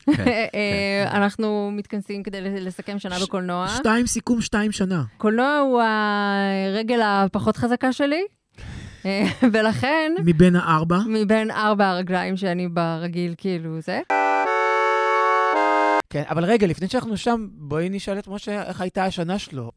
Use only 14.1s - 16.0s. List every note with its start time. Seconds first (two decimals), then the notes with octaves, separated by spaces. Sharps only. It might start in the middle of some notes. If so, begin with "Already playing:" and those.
Already playing: D4 G4 B4 E5 G5
14.44 F#4 A4 C#5 F#5
15.53 D#4 G#4 C5 F5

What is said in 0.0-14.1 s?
כן, אה, כן. אנחנו מתכנסים כדי לסכם שנה בקולנוע. שתיים סיכום, שתיים שנה. קולנוע הוא הרגל הפחות חזקה שלי. אה, ולכן... מבין הארבע? מבין ארבע הרגליים שאני ברגיל, כאילו, זה.